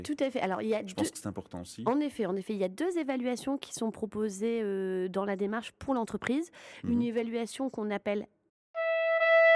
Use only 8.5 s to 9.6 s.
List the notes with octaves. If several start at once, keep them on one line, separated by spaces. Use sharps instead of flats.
E5
E5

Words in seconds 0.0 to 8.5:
Tout à fait. Alors il y a je pense que c'est important aussi. En effet, en effet, il y a deux évaluations qui sont proposées euh, dans la démarche pour l'entreprise. Une mhm. évaluation qu'on appelle